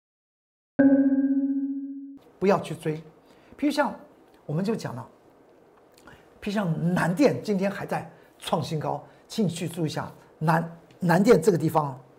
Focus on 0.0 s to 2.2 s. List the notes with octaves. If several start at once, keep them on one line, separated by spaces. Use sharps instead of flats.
C4 C#4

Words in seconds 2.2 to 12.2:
不要去追。譬如像我们就讲了，譬如像南电今天还在创新高，请你去注意一下南南电这个地方，